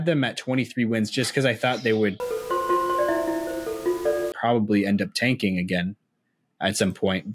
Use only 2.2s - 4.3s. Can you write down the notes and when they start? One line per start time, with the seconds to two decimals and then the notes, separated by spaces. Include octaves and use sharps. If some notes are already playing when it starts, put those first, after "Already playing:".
Already playing: B4 C5 B5
2.31 A4
2.50 F4 C5 C6
2.69 F4 C5 C6
2.89 C5 C6
2.99 D5
3.08 E4 E5
3.27 E4
3.47 C5
3.66 A4
3.86 F4
4.05 A4 D5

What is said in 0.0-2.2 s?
them at 23 wins just because I thought they would